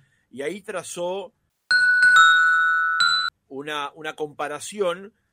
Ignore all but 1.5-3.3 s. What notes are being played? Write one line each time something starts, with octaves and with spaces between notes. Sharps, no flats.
F#6
F#6
E6
F6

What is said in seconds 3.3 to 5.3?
una, una comparación